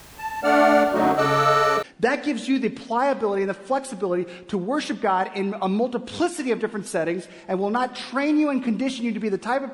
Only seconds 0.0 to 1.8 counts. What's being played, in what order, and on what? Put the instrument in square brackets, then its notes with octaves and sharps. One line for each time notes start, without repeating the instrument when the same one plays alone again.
[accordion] A5
A3 D4 D5 F#5 F6
F#2 D3 F#3 A3 D#4 F#4
C#3 A4 D#5 D6 E6 F#6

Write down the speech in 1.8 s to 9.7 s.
That gives you the pliability and the flexibility to worship God in a multiplicity of different settings and will not train you and condition you to be the type of